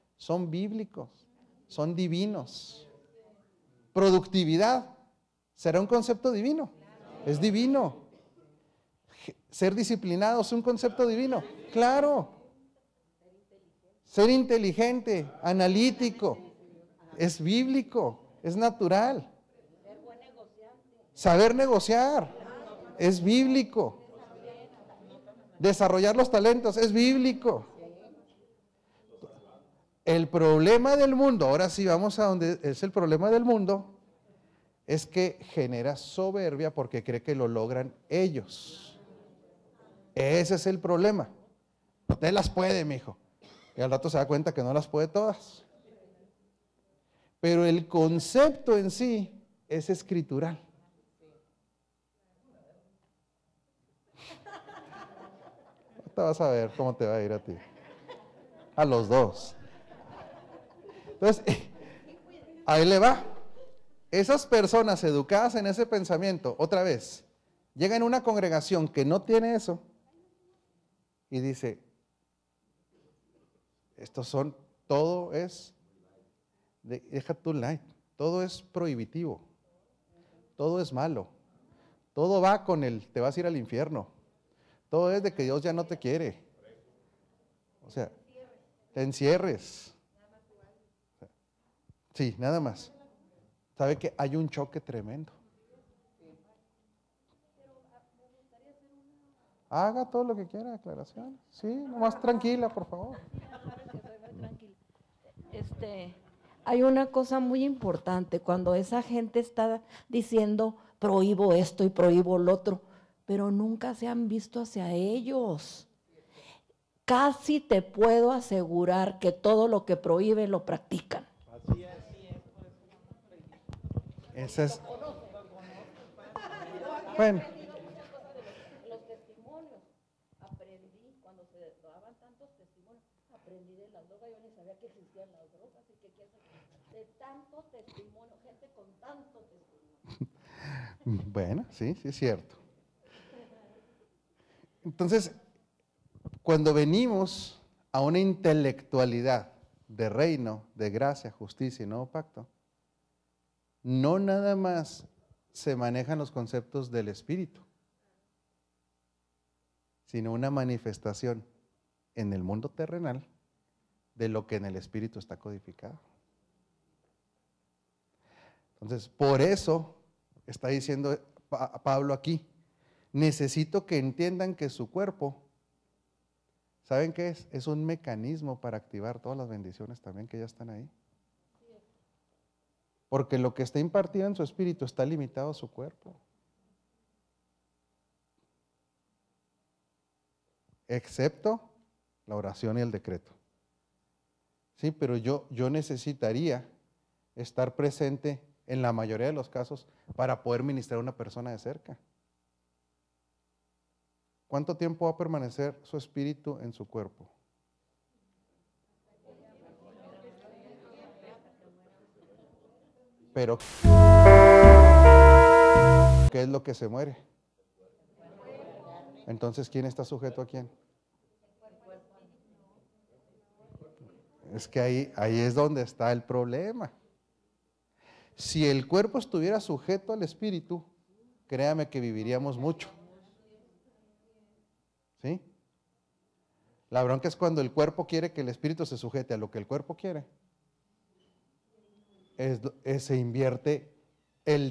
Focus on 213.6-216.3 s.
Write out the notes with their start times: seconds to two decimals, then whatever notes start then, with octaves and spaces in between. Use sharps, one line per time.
213.84 F#1 E2 E4
214.26 G3
214.63 C#2 C#3
215.05 A#4
215.75 C2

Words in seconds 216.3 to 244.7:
¿qué es lo que se muere? Entonces, ¿quién está sujeto a quién? Es que ahí, ahí es donde está el problema. Si el cuerpo estuviera sujeto al espíritu, créame que viviríamos mucho. ¿Sí? La bronca es cuando el cuerpo quiere que el espíritu se sujete a lo que el cuerpo quiere. se invierte el